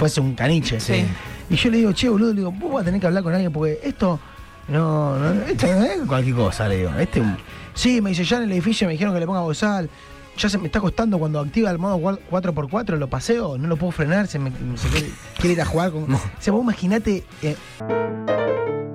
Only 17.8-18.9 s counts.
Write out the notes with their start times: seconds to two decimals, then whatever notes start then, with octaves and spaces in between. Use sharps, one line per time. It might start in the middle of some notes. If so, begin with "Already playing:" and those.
Already playing: A2
17.89 A3 A#4
18.08 A3
18.28 A2 C5 D#5
18.37 A#4 D5
18.47 A2 A4 C5
18.56 A#4
18.66 D3 A4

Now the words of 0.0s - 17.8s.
si fuese un caniche. Sí. Y yo le digo, che, boludo, le digo, vos vas a tener que hablar con alguien porque esto. No, no, esto no es cualquier cosa, le digo. Este, sí, me dice, ya en el edificio me dijeron que le ponga bozal. Ya se me está costando cuando activa el modo cual- 4x4, lo paseo, no lo puedo frenar, se me se quiere, quiere ir a jugar con. O sea, vos imaginate, eh,